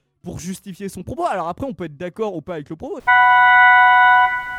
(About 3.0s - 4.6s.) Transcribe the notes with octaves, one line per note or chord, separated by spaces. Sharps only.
F#5 B5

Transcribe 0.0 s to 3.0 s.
pour justifier son propos, alors après on peut être d'accord ou pas avec le propos,